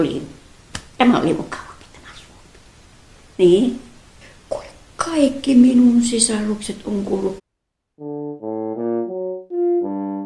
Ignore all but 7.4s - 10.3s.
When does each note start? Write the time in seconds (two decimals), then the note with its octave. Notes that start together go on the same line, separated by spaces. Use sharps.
7.99 D3
8.41 A2
8.76 A#2
9.07 F#3
9.51 F4
9.82 G2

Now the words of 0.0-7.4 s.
oli, tämä oli Suomi. Niin. Kaikki minun sisarukset on kuullut